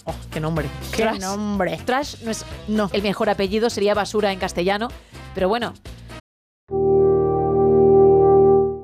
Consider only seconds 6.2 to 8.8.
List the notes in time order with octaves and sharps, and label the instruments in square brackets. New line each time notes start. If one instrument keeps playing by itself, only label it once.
[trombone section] D#2 A#2 G4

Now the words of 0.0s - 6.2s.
Oh, qué nombre. Qué Trash. nombre. Trash no es No. el mejor apellido, sería basura en castellano, pero bueno,